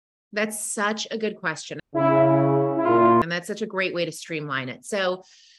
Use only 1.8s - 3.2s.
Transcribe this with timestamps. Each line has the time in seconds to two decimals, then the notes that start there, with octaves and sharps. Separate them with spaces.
1.94 C#3 E4
2.76 E4
2.85 A#2 F4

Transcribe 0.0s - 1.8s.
That's such a good question.